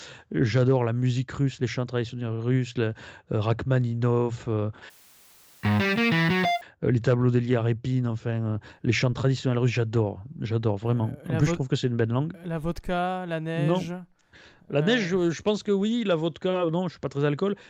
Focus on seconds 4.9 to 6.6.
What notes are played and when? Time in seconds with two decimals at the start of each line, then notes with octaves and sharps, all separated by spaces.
5.65 G#2
5.80 G3
5.97 A#3
6.12 E3
6.30 F#3
6.45 F5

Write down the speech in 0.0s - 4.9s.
J'adore la musique russe, les chants traditionnels russes, le, euh, Rachmaninov, euh,